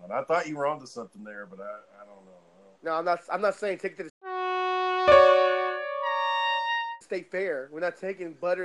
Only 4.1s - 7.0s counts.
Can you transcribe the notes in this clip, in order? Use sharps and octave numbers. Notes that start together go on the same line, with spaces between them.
F#4
C#5 D5
A#5